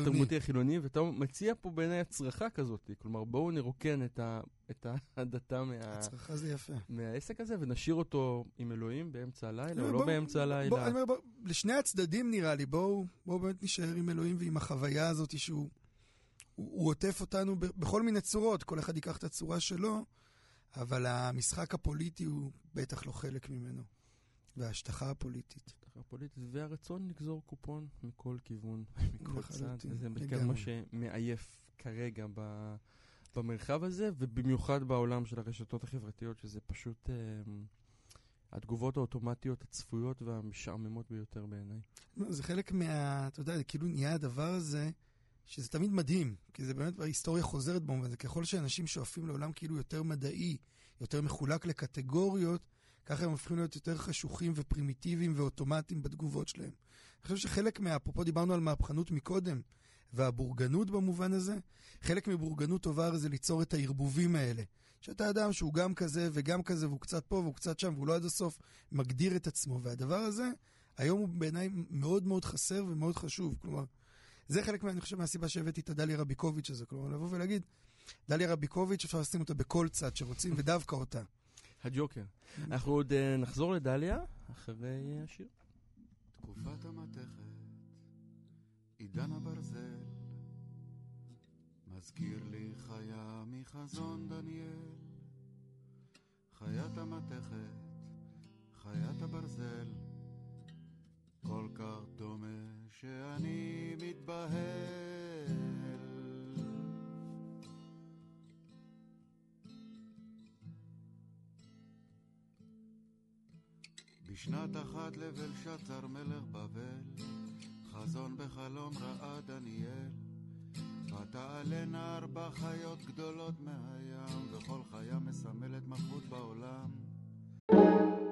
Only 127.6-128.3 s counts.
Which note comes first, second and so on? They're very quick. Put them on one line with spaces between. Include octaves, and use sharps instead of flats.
A4 F#3 D#4 G#4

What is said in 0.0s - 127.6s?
התרבותי החילוני, ואתה מציע פה בעיניי הצרחה כזאת. כלומר, בואו נרוקן את ההדתה מה- הצרחה זה יפה. מהעסק הזה ונשאיר אותו עם אלוהים באמצע הלילה, או לא באמצע הלילה. לשני הצדדים נראה לי, בואו בוא באמת נישאר עם אלוהים ועם החוויה הזאת שהוא הוא, הוא עוטף אותנו בכל מיני צורות, כל אחד ייקח את הצורה שלו, אבל המשחק הפוליטי הוא בטח לא חלק ממנו, וההשטחה הפוליטית. הפוליטית, והרצון לגזור קופון מכל כיוון, מכל צד. זה בעיקר. מה שמעייף כרגע ב- במרחב הזה, ובמיוחד בעולם של הרשתות החברתיות, שזה פשוט אה, התגובות האוטומטיות הצפויות והמשעממות ביותר בעיניי. לא, זה חלק מה... אתה יודע, כאילו נהיה הדבר הזה, שזה תמיד מדהים, כי זה באמת, ההיסטוריה חוזרת במובן הזה. ככל שאנשים שואפים לעולם כאילו יותר מדעי, יותר מחולק לקטגוריות, ככה הם הופכים להיות יותר חשוכים ופרימיטיביים ואוטומטיים בתגובות שלהם. אני חושב שחלק מה... אפרופו דיברנו על מהפכנות מקודם, והבורגנות במובן הזה, חלק מבורגנות טובה הרי זה ליצור את הערבובים האלה. שאתה אדם שהוא גם כזה וגם כזה, והוא קצת פה והוא קצת שם, והוא לא עד הסוף מגדיר את עצמו. והדבר הזה, היום הוא בעיניי מאוד מאוד חסר ומאוד חשוב. כלומר, זה חלק, מה, אני חושב, מהסיבה שהבאתי את הדליה רביקוביץ' הזה. כלומר, לבוא ולהגיד, דליה רביקוביץ', אפשר לשים אותה בכל צד שרוצים, ודווקא אותה. הג'וקר. אנחנו עוד אה, נחזור לדליה אחרי השיר. תקופת המתכת, עידן הברזל, מזכיר לי חיה מחזון דניאל. חיית המתכת, חיית הברזל, כל כך דומה שאני מתבהל. בשנת אחת לבלשצר מלך בבל, חזון בחלום ראה דניאל. ותעלנה ארבע חיות גדולות מהים, וכל חיה מסמלת מלכות בעולם.